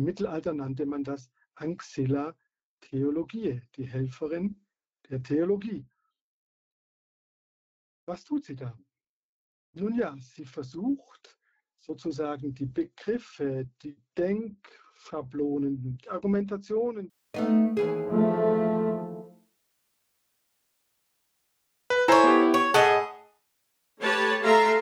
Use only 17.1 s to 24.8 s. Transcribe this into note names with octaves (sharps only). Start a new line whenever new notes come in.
A3 B3 D#4
D#2 E3 G#4
F3 A3
B4
E4 A4 C5 C#5 G#5 A#5
B3 G4
C#5
A2 G#4 D#5 F#5 A5
A3 G4 B4 C#5 A5
A3 E5 F5 A#5 C6